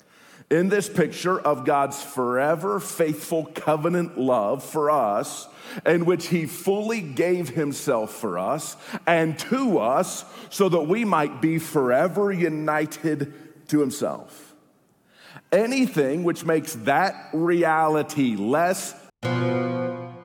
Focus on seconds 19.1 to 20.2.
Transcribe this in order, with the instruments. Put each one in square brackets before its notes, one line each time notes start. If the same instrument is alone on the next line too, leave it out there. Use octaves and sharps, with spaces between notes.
[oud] B2 F3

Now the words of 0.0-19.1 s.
In this picture of God's forever faithful covenant love for us, in which He fully gave Himself for us and to us so that we might be forever united to Himself. Anything which makes that reality less